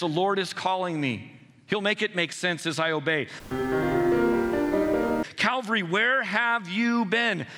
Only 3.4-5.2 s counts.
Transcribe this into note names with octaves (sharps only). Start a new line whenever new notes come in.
C3 G4
D#3
F4
C3
A#3
G3
D4
G3 D#4
A#3
D#4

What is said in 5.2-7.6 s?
Calvary, where have you been?